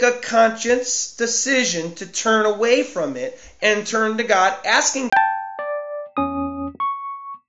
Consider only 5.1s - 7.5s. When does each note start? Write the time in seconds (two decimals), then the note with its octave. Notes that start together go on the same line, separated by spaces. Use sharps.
5.12 G5 A5
5.59 D5
6.17 E2 C#4 D#6
6.80 C#6